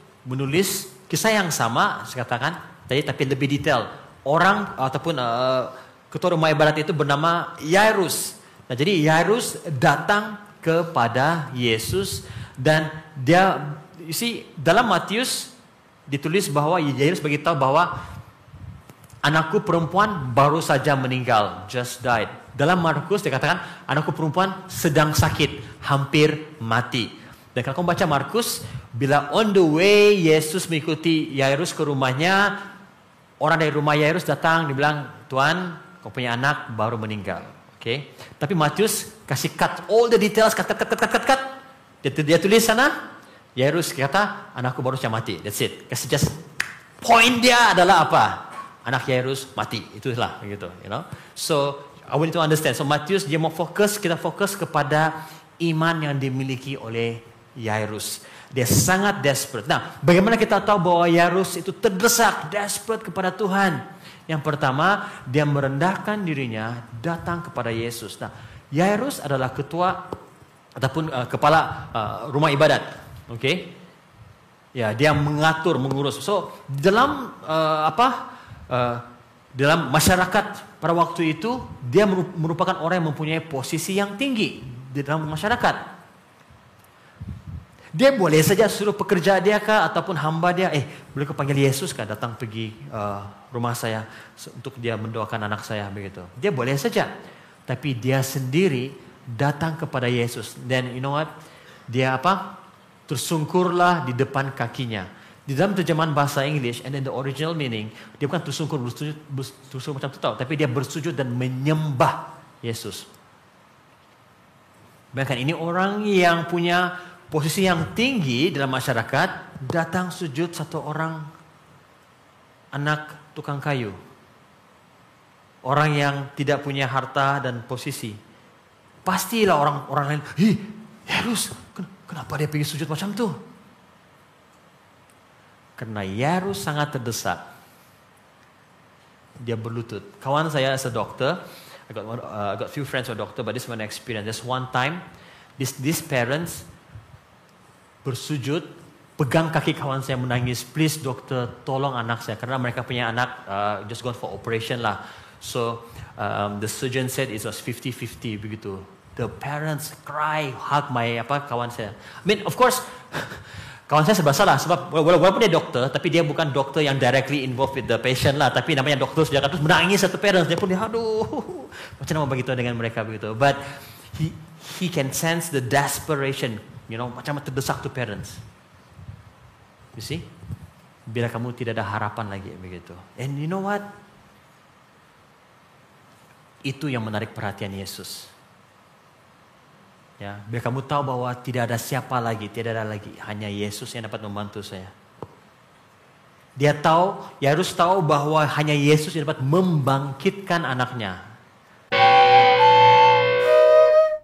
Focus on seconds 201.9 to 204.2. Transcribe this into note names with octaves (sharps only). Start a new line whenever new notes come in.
B4 C#5 G5
A5
D#5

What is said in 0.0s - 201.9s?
menulis kisah yang sama, saya katakan tadi, tapi lebih detail. Orang ataupun uh, ketua rumah ibadat itu bernama Yairus. Nah, jadi Yairus datang kepada Yesus dan dia, you see, dalam Matius ditulis bahwa Yairus beritahu bahwa Anakku perempuan baru saja meninggal, just died. Dalam Markus dikatakan anakku perempuan sedang sakit, hampir mati. Dan kalau kamu baca Markus, bila on the way Yesus mengikuti Yairus ke rumahnya, orang dari rumah Yairus datang, dibilang, Tuhan, kau punya anak baru meninggal. Oke, okay? tapi Matius kasih cut all the details, cut, cut, cut, cut, cut, cut. Dia, dia tulis sana, Yairus kata, anakku baru saja mati. That's it. Kasih just point dia adalah apa? anak Yairus mati. Itulah begitu, you know. So I want to understand. So Matius dia mau fokus, kita fokus kepada iman yang dimiliki oleh Yairus. Dia sangat desperate. Nah, bagaimana kita tahu bahwa Yairus itu terdesak, desperate kepada Tuhan? Yang pertama, dia merendahkan dirinya datang kepada Yesus. Nah, Yairus adalah ketua ataupun uh, kepala uh, rumah ibadat. Oke. Okay? Ya, dia mengatur, mengurus. So, dalam uh, apa? uh, dalam masyarakat pada waktu itu dia merupakan orang yang mempunyai posisi yang tinggi di dalam masyarakat. Dia boleh saja suruh pekerja dia kah ataupun hamba dia, eh boleh kau panggil Yesus kah datang pergi uh, rumah saya untuk dia mendoakan anak saya begitu. Dia boleh saja, tapi dia sendiri datang kepada Yesus dan you know what? Dia apa? Tersungkurlah di depan kakinya di dalam terjemahan bahasa English and then the original meaning, dia bukan tersungkur bersujud, bersujud macam itu tahu, tapi dia bersujud dan menyembah Yesus. Bahkan ini orang yang punya posisi yang tinggi dalam masyarakat datang sujud satu orang anak tukang kayu. Orang yang tidak punya harta dan posisi. Pastilah orang-orang lain, "Ih, Yesus, kenapa dia pergi sujud macam tuh?" Karena Yarus sangat terdesak. Dia berlutut. Kawan saya as a doctor, I got, uh, I got few friends who doctor, but this one experience. Just one time, this, these parents bersujud, pegang kaki kawan saya menangis, please dokter tolong anak saya karena mereka punya anak uh, just gone for operation lah. So um, the surgeon said it was 50-50 begitu. The parents cry, hug my apa kawan saya. I mean of course Kawan saya serba salah sebab walaupun dia dokter, tapi dia bukan dokter yang directly involved with the patient lah. Tapi namanya dokter sejak terus menangis satu parents. Dia pun dia aduh macam mana begitu dengan mereka begitu. But he he can sense the desperation, you know, macam terdesak to parents. You see? Bila kamu tidak ada harapan lagi begitu. And you know what? Itu yang menarik perhatian Yesus. Ya, biar kamu tahu bahwa tidak ada siapa lagi, tidak ada lagi, hanya Yesus yang dapat membantu saya. Dia tahu, ya harus tahu bahwa hanya Yesus yang dapat membangkitkan anaknya.